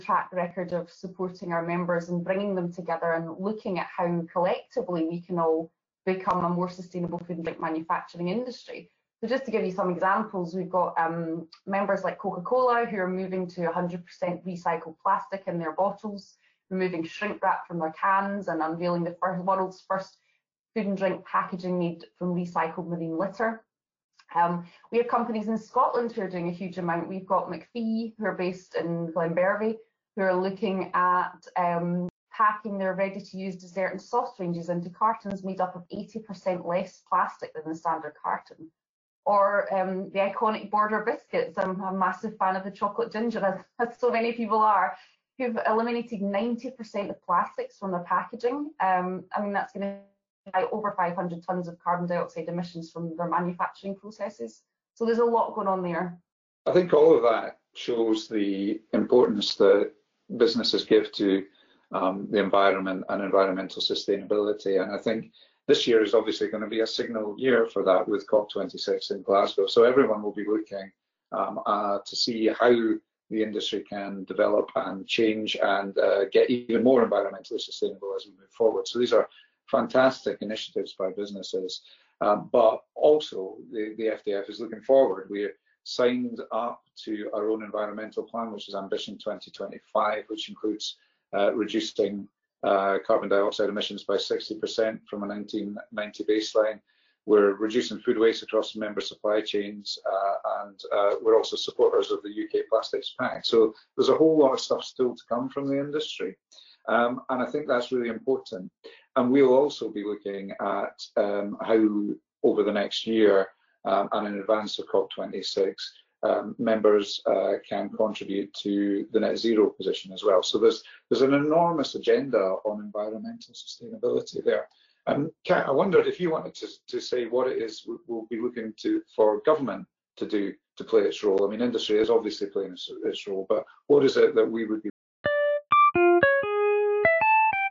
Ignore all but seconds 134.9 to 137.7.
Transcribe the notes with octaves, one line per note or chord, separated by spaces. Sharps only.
D5
D6
F4
C#5
G#4
E5
A5
G5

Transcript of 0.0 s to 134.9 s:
track record of supporting our members and bringing them together and looking at how collectively we can all become a more sustainable food and drink manufacturing industry. So just to give you some examples, we've got um, members like Coca-Cola who are moving to 100% recycled plastic in their bottles, removing shrink wrap from their cans and unveiling the first, world's first food and drink packaging made from recycled marine litter. Um, we have companies in Scotland who are doing a huge amount. We've got Macphie, who are based in Glenbervie, who are looking at um, packing their ready-to-use dessert and soft ranges into cartons made up of 80% less plastic than the standard carton. Or um, the iconic Border biscuits. I'm a massive fan of the chocolate ginger, as, as so many people are, who've eliminated 90% of plastics from their packaging. Um, I mean, that's going to by over 500 tons of carbon dioxide emissions from their manufacturing processes. So there's a lot going on there. I think all of that shows the importance that businesses give to um, the environment and environmental sustainability. And I think this year is obviously going to be a signal year for that with COP26 in Glasgow. So everyone will be looking um, uh, to see how the industry can develop and change and uh, get even more environmentally sustainable as we move forward. So these are fantastic initiatives by businesses. Um, but also the, the FDF is looking forward. We signed up to our own environmental plan, which is Ambition 2025, which includes uh, reducing uh, carbon dioxide emissions by 60% from a 1990 baseline. We're reducing food waste across member supply chains, uh, and uh, we're also supporters of the UK Plastics Pact. So there's a whole lot of stuff still to come from the industry. Um, and I think that's really important. And we'll also be looking at um, how over the next year um, and in advance of COP26, um, members uh, can contribute to the net zero position as well. So there's there's an enormous agenda on environmental sustainability there. And Kat, I wondered if you wanted to, to say what it is we'll be looking to for government to do to play its role. I mean, industry is obviously playing its, its role, but what is it that we would be